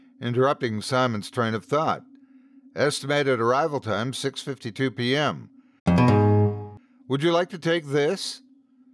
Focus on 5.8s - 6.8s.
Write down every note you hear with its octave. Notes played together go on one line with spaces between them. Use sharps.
F2
B2
G#2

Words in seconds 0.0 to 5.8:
interrupting Simon's train of thought. Estimated arrival time 6:52 p.m.